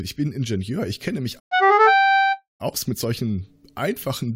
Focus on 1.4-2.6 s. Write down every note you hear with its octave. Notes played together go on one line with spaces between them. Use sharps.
F#5
G4
G#4
A4
G5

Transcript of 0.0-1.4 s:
Ich bin Ingenieur, ich kenne mich